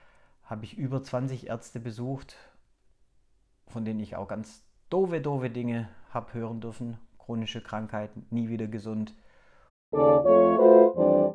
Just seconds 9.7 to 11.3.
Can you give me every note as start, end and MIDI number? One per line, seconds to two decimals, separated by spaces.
9.93 10.17 39
9.93 10.17 49
9.93 10.17 69
9.93 10.17 74
10.25 10.56 41
10.25 10.56 57
10.25 10.56 65
10.25 10.56 73
10.58 10.84 57
10.58 10.84 65
10.58 10.84 66
10.58 10.84 71
10.58 10.84 72
10.96 11.24 41
10.96 11.24 52
10.96 11.24 55
10.96 11.24 62
10.96 11.24 72
10.96 11.24 74